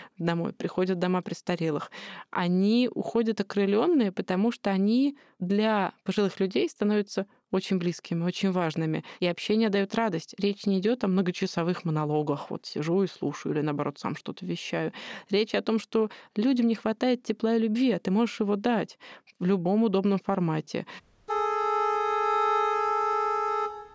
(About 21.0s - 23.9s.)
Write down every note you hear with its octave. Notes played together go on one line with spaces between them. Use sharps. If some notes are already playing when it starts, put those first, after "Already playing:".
G#4 A4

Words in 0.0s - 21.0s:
домой, приходят в дома престарелых они уходят окрыленные, потому что они для пожилых людей становятся очень близкими, очень важными. И общение дает радость. Речь не идет о многочасовых монологах. Вот сижу и слушаю, или наоборот, сам что-то вещаю. Речь о том, что людям не хватает тепла и любви, а ты можешь его дать в любом удобном формате,